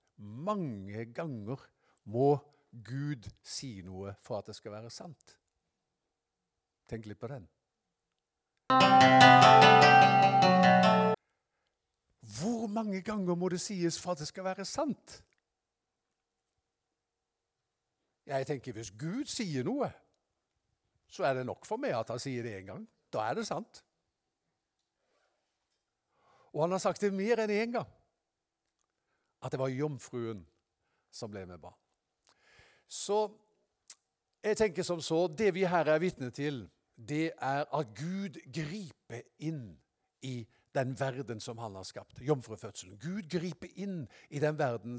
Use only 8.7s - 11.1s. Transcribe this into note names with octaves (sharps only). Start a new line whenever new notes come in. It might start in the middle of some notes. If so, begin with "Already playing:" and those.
Already playing: C3 C4
G3
C3
C3 B3
C3 A3
G3 B3
G3 G4
G3
G3
F#3
B2
A3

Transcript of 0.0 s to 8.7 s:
mange ganger må Gud si noe for at det skal være sant? Tenk litt på den.